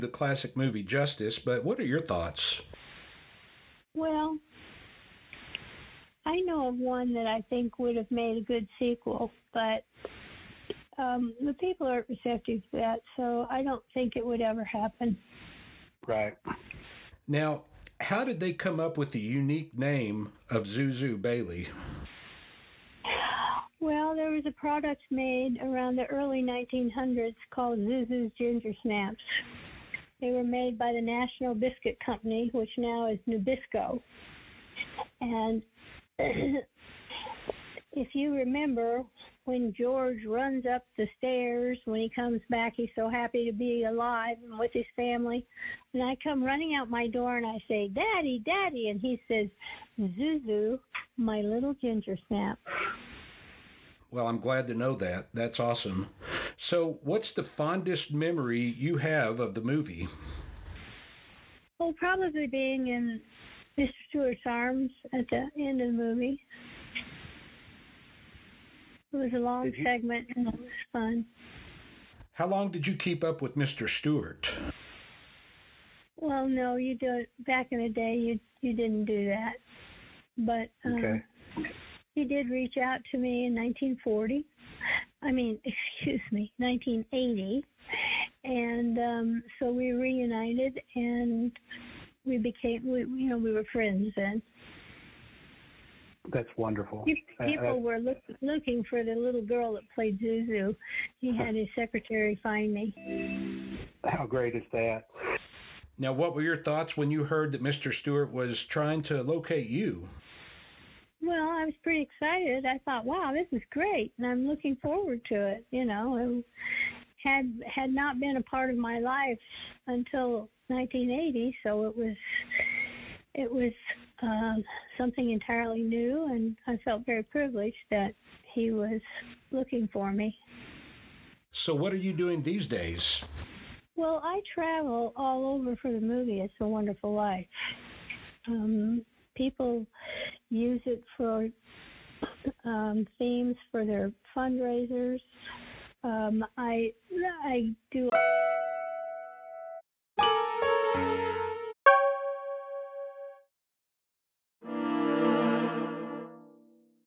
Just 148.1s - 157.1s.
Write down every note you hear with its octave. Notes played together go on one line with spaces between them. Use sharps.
E5 F#5
A4 A#4 G#5 D6 F#7
C#5
F#2
C#5 G5
E3 A#3 D4